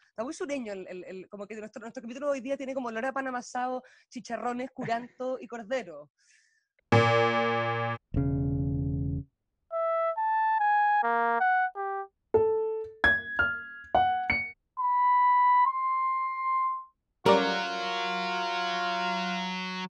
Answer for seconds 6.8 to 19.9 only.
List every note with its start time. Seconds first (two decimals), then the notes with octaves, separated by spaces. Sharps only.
6.92 A#2
8.14 E1 C#3
9.73 E5
10.18 A5
10.60 G#5
11.03 A#3
11.40 F#5
11.76 G4
12.34 A4
13.04 G#6
13.39 F6
13.95 F#5
14.30 C#7
14.80 B5
15.66 C6
17.26 F#3 G3 C#4 F4 A#4 D5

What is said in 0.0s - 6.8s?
Está muy sureño, el, el- el- como que nuestro, nuestro capítulo hoy día tiene como olor a pan amasado, chicharrones, curanto y cordero.